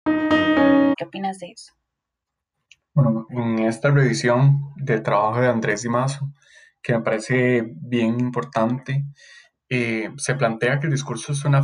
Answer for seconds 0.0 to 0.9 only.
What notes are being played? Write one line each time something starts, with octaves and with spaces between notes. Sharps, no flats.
D#4
D#4
C#4